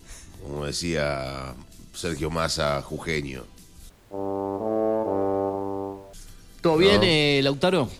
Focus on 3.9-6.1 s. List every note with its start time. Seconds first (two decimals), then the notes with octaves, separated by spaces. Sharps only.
4.12 G2
4.59 A2
5.05 G2
5.51 G2